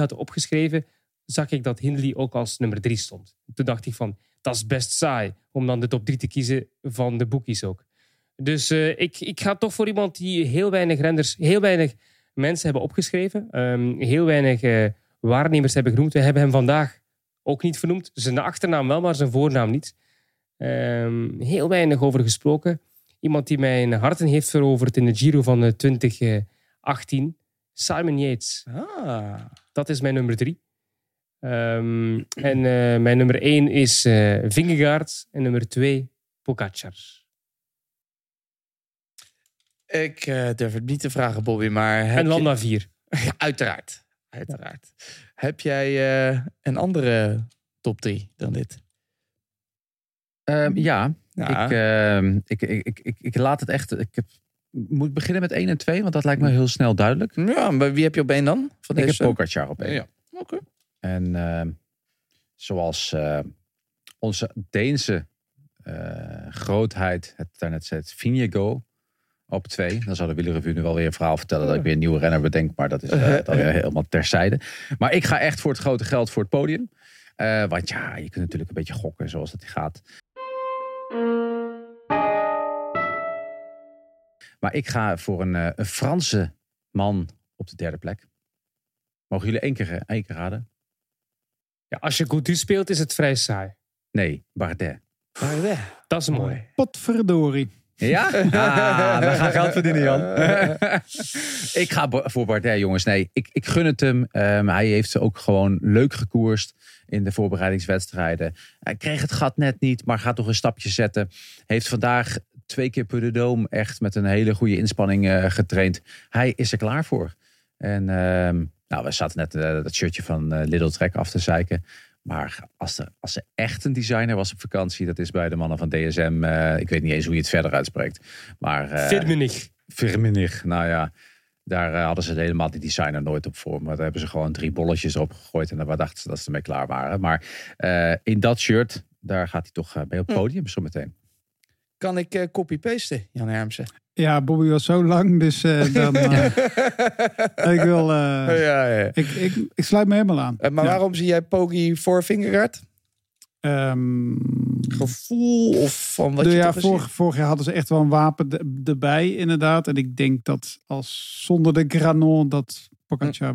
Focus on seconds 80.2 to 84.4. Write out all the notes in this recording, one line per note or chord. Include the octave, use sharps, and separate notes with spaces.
C5
A#3
D4 G#4 D#5
E5